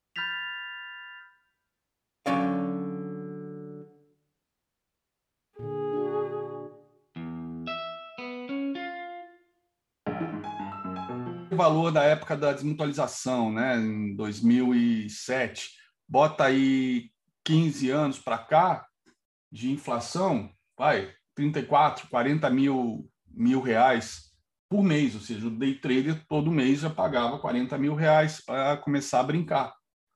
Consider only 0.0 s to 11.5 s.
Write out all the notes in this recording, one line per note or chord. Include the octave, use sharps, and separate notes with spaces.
B5 F6 G6 A6 B6 F7
D3 F#3 C#4 D5 F5
A#2 D3 G#4
D4 F#4
E2
E5
B3
C#4
F4
A#1
E3
G#2
G#5
G2
E6
F#2
G#5
B2
F3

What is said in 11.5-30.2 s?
o valor da época da desmutualização, né? Em 2007. Bota aí 15 anos para cá de inflação, vai, 34, 40 mil, mil reais por mês. Ou seja, o day trader todo mês já pagava 40 mil reais para começar a brincar,